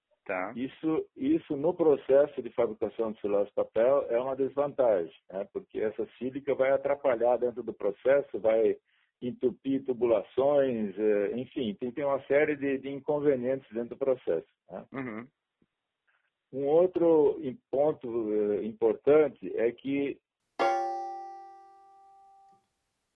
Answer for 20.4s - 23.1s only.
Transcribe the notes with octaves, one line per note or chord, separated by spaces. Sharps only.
F4 G4 C#5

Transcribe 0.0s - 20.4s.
Tá. Isso, isso no processo de fabricação de celulose papel é uma desvantagem, né? porque essa sílica vai atrapalhar dentro do processo, vai entupir tubulações, é, enfim, tem, tem uma série de, de inconvenientes dentro do processo. Né? Uhum. Um outro ponto é, importante é que